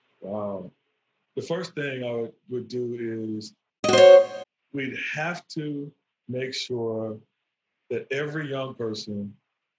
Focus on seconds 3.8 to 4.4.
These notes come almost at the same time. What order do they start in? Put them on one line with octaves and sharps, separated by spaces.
D#5 F#4 C5 C#5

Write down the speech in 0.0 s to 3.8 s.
Wow. The first thing I would, would do is